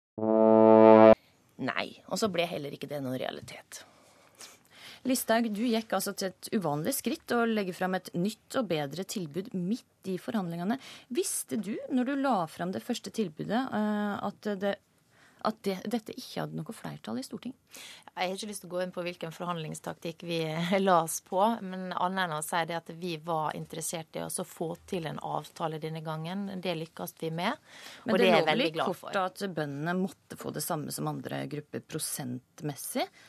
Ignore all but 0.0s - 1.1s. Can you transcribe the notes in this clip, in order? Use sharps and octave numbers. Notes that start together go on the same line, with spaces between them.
A2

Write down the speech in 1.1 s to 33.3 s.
Nei, og så ble heller ikke det noen realitet. Listhaug, du gikk altså til et uvanlig skritt å legge fram et nytt og bedre tilbud midt i forhandlingene. Visste du, når du la fram det første tilbudet, eh, at, det, at det, dette ikke hadde noe flertall i Stortinget? Jeg har ikke lyst til å gå inn på hvilken forhandlingstaktikk vi la oss på, men annet enn å si det at vi var interessert i å få til en avtale denne gangen. Det lykkes vi med, men og det, det er jeg veldig glad for. Men det lå litt kort at bøndene måtte få det samme som andre grupper prosentmessig